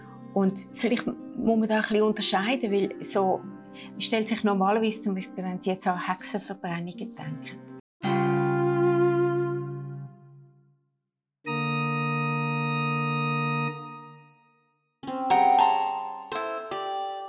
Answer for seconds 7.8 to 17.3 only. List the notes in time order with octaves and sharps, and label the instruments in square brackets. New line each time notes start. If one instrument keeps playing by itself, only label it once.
[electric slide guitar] C#3 G3 G5 [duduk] F4
[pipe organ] D3 A#3 A#5 D#6
[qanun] C4 C#4
[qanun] G3 G#4 [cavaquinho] F#5 G5 A#5
[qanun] C#5 [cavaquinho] A5 A#5 C6
[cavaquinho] E4 C5 [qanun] A4
[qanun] G4 [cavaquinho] D5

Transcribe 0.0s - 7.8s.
Und vielleicht muss man da ein bisschen unterscheiden, weil so stellt sich normalerweise zum Beispiel, wenn Sie jetzt an Hexenverbrennungen denken,